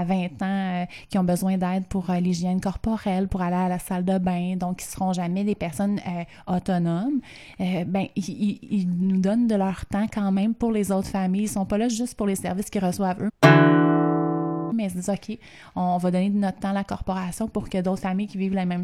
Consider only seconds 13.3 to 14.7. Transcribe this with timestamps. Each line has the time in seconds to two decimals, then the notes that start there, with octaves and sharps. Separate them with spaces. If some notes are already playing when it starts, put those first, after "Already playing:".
13.43 D3 E3 F#4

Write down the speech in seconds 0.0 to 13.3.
20 ans, euh, qui ont besoin d'aide pour l'hygiène corporelle, pour aller à la salle de bain, donc qui seront jamais des personnes autonomes, ben ils, ils, nous donnent de leur temps quand même pour les autres familles. Ils sont pas là juste pour les services qu'ils reçoivent eux,